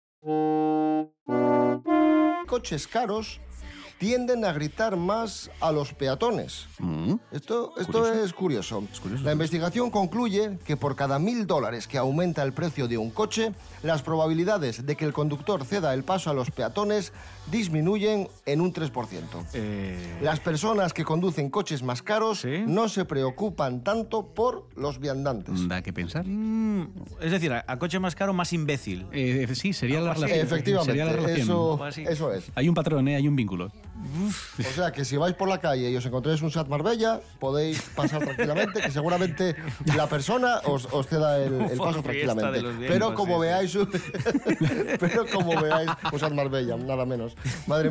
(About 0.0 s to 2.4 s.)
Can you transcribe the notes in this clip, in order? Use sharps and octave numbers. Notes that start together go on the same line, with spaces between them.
D#3
B2 D4
D#4 F4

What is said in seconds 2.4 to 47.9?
coches caros tienden a gritar más a los peatones. Mm. Esto, esto es, curioso. La investigación concluye que por cada mil dólares que aumenta el precio de un coche, las probabilidades de que el conductor ceda el paso a los peatones disminuyen en un 3%. Eh, Las personas que conducen coches más caros ¿Sí? no se preocupan tanto por los viandantes. Da que pensar. mm, es decir, a, a coche más caro, más imbécil. Eh, sí, sería la relación. Efectivamente, Sería la relación. eso, eso es. Hay un patrón, ¿eh? hay un vínculo. O sea que si vais por la calle y os encontráis un SAT Marbella, podéis pasar tranquilamente, que seguramente la persona os, os ceda el, el paso tranquilamente. vientos, Pero como sí, sí. veáis un, pero como veáis un SAT Marbella, nada menos. Madre